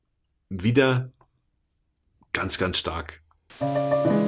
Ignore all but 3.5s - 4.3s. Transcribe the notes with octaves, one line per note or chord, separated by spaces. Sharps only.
C#3 D5
D5
D5
E3 D5
G#3